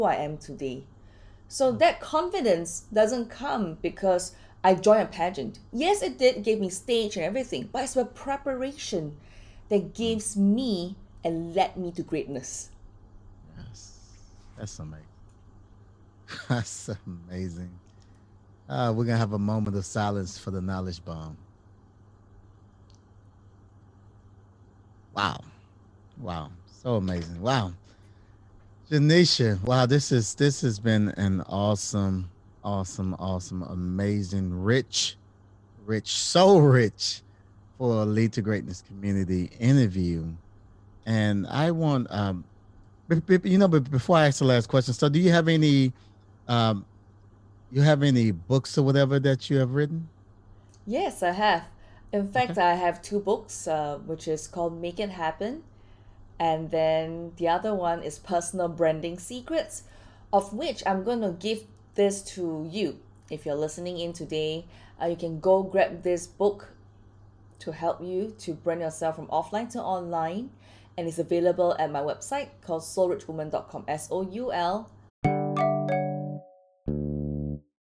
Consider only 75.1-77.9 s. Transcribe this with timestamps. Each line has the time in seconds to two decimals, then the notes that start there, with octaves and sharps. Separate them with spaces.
75.24 D3 G3 F#5
75.57 E5 F#5 D6
75.89 C#5 F#5
76.88 D2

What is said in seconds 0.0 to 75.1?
I am today. So hmm. that confidence doesn't come because I joined a pageant. Yes, it did give me stage and everything, but it's the preparation that gives me and led me to greatness. Yes, that's amazing. That's amazing. Uh, we're gonna have a moment of silence for the knowledge bomb. Wow, wow, so amazing! Wow, Genecia, wow, this is this has been an awesome, awesome, awesome, amazing, rich, rich, so rich for a Lead to Greatness community interview. And I want, um, you know, but before I ask the last question, so do you have any, um, you have any books or whatever that you have written? Yes, I have. In fact, okay. I have two books, uh, which is called Make It Happen, and then the other one is Personal Branding Secrets, of which I'm going to give this to you. If you're listening in today, uh, you can go grab this book to help you to brand yourself from offline to online and it's available at my website called soulrichwoman.com S O U L